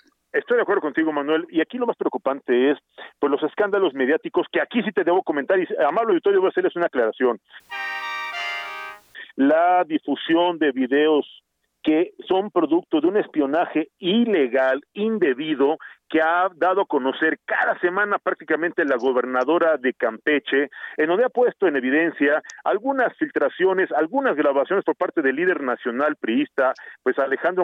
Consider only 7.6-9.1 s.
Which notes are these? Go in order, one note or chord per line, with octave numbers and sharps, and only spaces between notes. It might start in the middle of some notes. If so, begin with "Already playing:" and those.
C4 D#4 G4 G5 A#5
A#5 D6
G#3 D#4 G4 D5 F5
G4